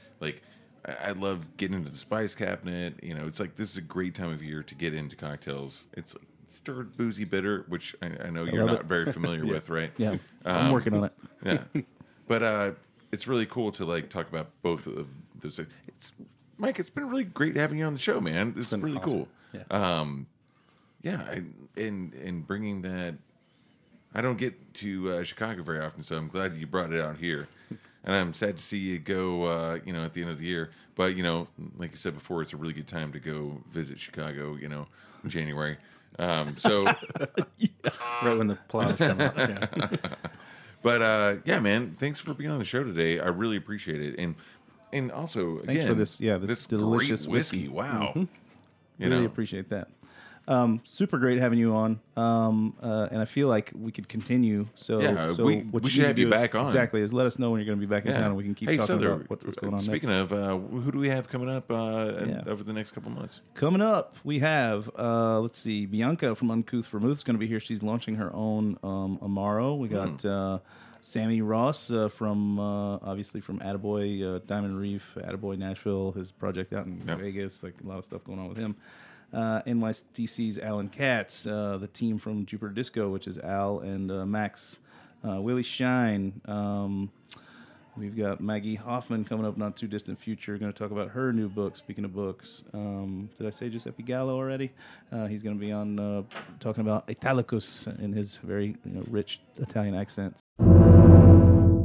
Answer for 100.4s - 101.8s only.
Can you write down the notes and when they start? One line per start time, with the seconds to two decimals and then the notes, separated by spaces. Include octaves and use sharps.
100.59 F#1 F2 A2 E3